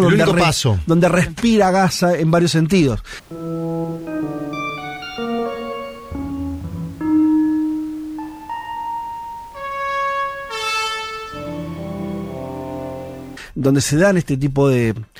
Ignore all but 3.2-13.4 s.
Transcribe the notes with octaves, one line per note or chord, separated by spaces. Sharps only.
E3
D#4
D3
D6
F#5
F6
A#3
C#5
E2 C#4
F#2 E3
D#4
A5
A#5
C#5
A4
F1 E3 D4 C#6
G3
C3 D4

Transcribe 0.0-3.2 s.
El donde, único paso. donde respira Gaza en varios sentidos,